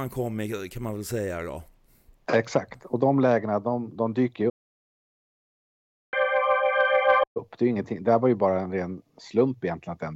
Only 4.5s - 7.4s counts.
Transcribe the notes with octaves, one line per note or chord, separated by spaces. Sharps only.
C5 D5 G5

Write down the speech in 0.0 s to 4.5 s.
han kom i kan man väl säga då. Exakt, och de lägena de, de dyker ju